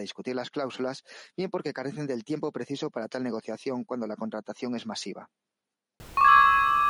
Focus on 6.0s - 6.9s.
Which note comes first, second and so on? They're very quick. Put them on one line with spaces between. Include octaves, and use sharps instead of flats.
C#6 D6 G#6 E6